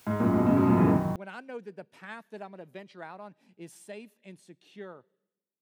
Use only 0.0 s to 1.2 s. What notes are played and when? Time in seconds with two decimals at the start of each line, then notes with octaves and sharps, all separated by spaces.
0.07 G#2
0.20 F#2 A#2
0.33 G#2 B2
0.46 A#2 C#3
0.57 G#2 B2
0.67 F#2 A#2
0.77 C#3 E3
0.87 D#3 F#3